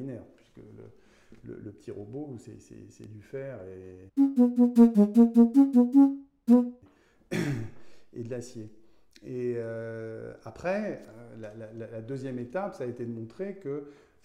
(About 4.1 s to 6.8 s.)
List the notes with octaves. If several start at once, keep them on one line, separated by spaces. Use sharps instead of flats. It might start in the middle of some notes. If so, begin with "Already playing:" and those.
C#4
B3
B3
A#3
G#3
A#3
A#3
C#4
B3
C#4
A#3
B3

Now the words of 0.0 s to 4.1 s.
inerte, puisque le, petit robot, c'est du fer